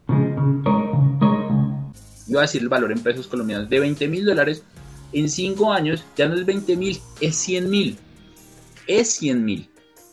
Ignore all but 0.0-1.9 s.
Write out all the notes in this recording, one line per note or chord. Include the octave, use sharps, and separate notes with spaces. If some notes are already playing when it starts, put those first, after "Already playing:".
C#3 F3 G#3
C#3
G#3 D#4 A#4 C#5
C#3
G#3 D#4 A#4 C#5
C#2